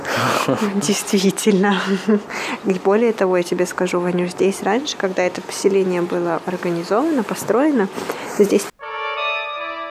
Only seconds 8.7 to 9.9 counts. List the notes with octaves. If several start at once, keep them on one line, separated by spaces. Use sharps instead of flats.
A4 A#4 C#5 D5
D5 E5 A5 D6 D#6
E4 D5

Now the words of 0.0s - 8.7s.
Действительно. И более того, я тебе скажу, Ваню, здесь раньше, когда это поселение было организовано, построено, здесь